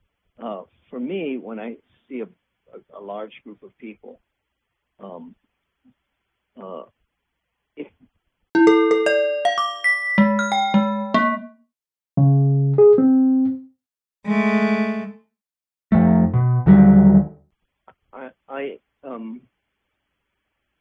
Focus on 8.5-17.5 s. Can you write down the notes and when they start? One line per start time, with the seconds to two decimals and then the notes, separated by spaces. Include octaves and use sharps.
8.55 E4
8.67 A4
8.91 A4
9.06 D5
9.45 F5
9.58 D6
9.84 B6
10.18 G#3
10.39 F6
10.52 G5
10.74 G#3
11.14 A#3
12.17 C#3
12.78 G#4
12.98 C4
14.26 G#3 A3
15.92 F2 F3 A3
16.34 B2
16.66 D#2 D3 F#3 G3